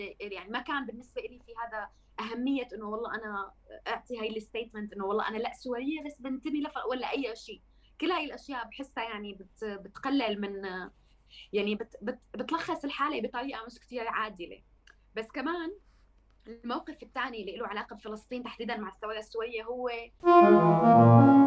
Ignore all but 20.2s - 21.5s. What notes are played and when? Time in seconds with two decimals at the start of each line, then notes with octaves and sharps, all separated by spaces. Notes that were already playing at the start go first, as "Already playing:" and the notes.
20.26 F4
20.42 G#3
20.55 E3
20.82 A#3
20.94 A#2
21.18 C#4